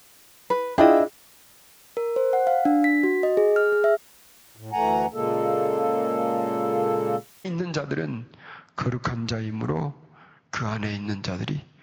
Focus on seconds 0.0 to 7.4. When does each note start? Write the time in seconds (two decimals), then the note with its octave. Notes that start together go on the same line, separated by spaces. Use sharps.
0.50 B4
0.78 D4 E4 F4 G#4 D#5 G5
1.97 A#4
2.16 C5
2.33 F#5
2.47 F5
2.65 D4
2.84 B6
3.03 F#4
3.23 D#5
3.37 G#4
3.56 F6
3.72 G#4
3.84 E5
4.56 A2
4.73 D2 E3 A3 F#5 G#5 A#5
5.14 A#2 C#3 G#3 A#3 A4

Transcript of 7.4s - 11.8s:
있는 자들은 거룩한 자이므로 그 안에 있는 자들이